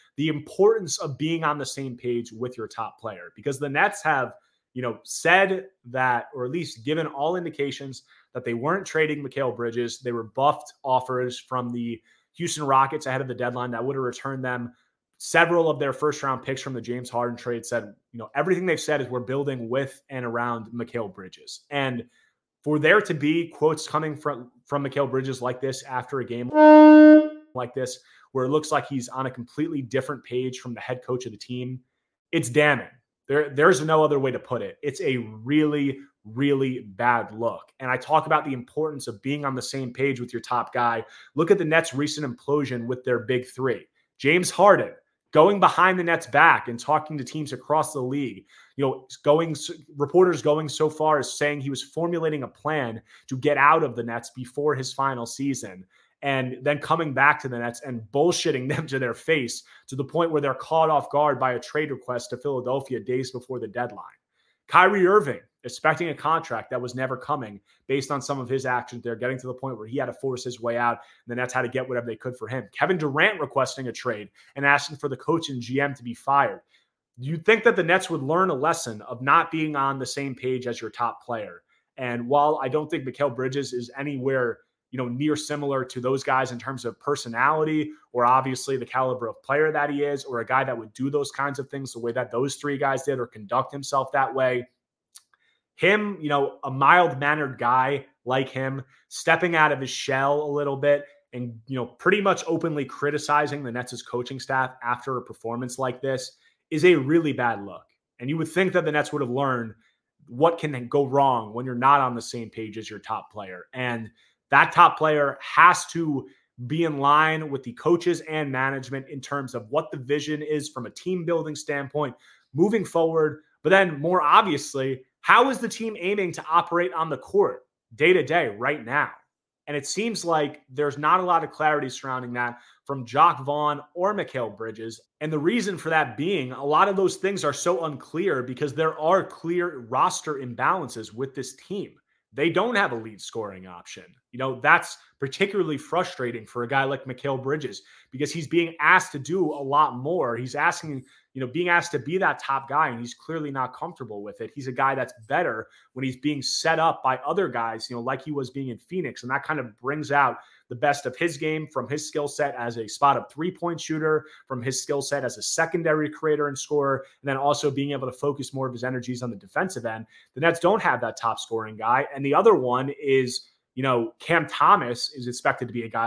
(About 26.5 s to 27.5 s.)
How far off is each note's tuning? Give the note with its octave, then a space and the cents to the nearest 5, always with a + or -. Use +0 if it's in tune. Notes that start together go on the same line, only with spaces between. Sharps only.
D#4 -35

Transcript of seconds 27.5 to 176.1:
like this, where it looks like he's on a completely different page from the head coach of the team, it's damning. There, there's no other way to put it. It's a really, really bad look. And I talk about the importance of being on the same page with your top guy. Look at the Nets' recent implosion with their big three. James Harden, going behind the Nets back and talking to teams across the league. You know, going reporters going so far as saying he was formulating a plan to get out of the Nets before his final season. And then coming back to the Nets and bullshitting them to their face to the point where they're caught off guard by a trade request to Philadelphia days before the deadline. Kyrie Irving expecting a contract that was never coming based on some of his actions there, getting to the point where he had to force his way out. And the Nets had to get whatever they could for him. Kevin Durant requesting a trade and asking for the coach and GM to be fired. You'd think that the Nets would learn a lesson of not being on the same page as your top player. And while I don't think Mikal Bridges is anywhere you know, near similar to those guys in terms of personality or obviously the caliber of player that he is, or a guy that would do those kinds of things the way that those three guys did or conduct himself that way. Him, you know, a mild mannered guy like him, stepping out of his shell a little bit and, you know, pretty much openly criticizing the Nets' coaching staff after a performance like this is a really bad look. And you would think that the Nets would have learned what can go wrong when you're not on the same page as your top player. And that top player has to be in line with the coaches and management in terms of what the vision is from a team building standpoint moving forward. But then, more obviously, how is the team aiming to operate on the court day to day right now? And it seems like there's not a lot of clarity surrounding that from Jacque Vaughn or Mikal Bridges. And the reason for that being a lot of those things are so unclear because there are clear roster imbalances with this team they don't have a lead scoring option. You know, that's particularly frustrating for a guy like Mikal Bridges because he's being asked to do a lot more. He's asking, you know, being asked to be that top guy, and he's clearly not comfortable with it. He's a guy that's better when he's being set up by other guys, you know, like he was being in Phoenix. And that kind of brings out the best of his game from his skill set as a spot up three point shooter, from his skill set as a secondary creator and scorer, and then also being able to focus more of his energies on the defensive end. The Nets don't have that top scoring guy. And the other one is, you know, Cam Thomas is expected to be a guy